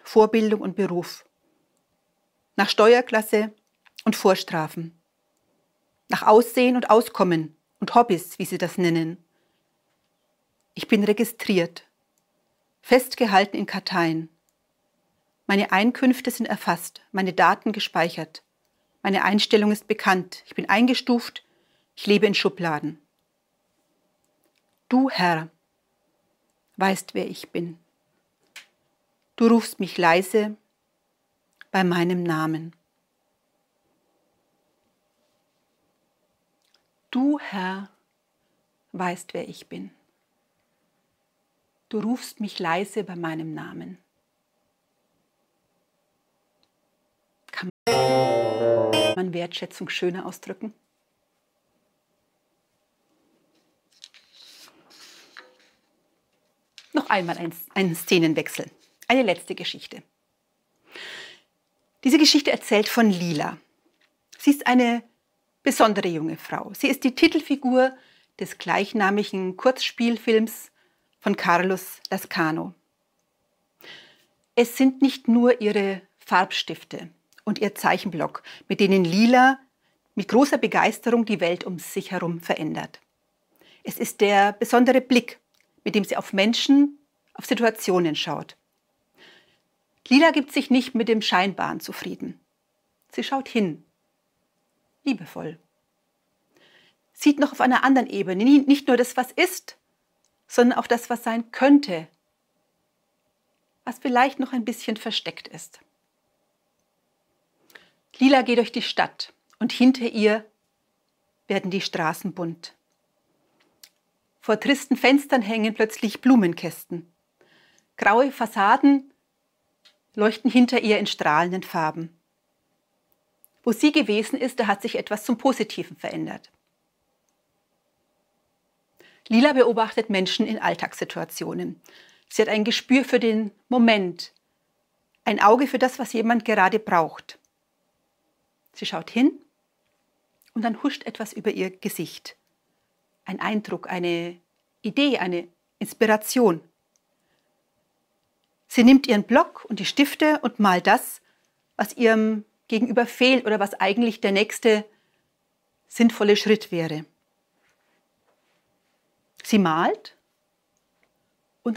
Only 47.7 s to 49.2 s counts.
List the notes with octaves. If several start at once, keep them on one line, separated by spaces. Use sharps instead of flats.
A#3
C3 C4
C3
A#2
A2
A#2
A2
D#4